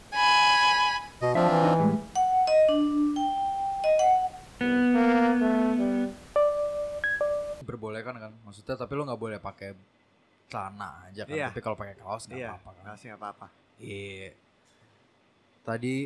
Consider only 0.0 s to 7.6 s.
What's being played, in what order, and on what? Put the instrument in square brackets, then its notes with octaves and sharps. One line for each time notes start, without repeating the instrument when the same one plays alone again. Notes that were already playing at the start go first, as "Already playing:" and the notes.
[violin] G#5 B5
[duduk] B2 [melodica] D#5
[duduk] F3 [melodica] C4 D4 F4 [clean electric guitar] E5
[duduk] E3
[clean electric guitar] D#4 D#5
A2 G3 G#3
[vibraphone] F#5
D#5
D4
G5
D#5
F#5
[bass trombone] C2 [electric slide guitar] B3
[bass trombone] A#3
A3
G3
[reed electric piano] D5
G#6
D5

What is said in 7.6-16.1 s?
diperbolehkan kan. Maksudnya tapi lu nggak boleh pakai celana aja kan. Iya. Tapi kalau pakai kaos nggak Iya, apa-apa kan. nggak sih nggak apa-apa. Iya. Tadi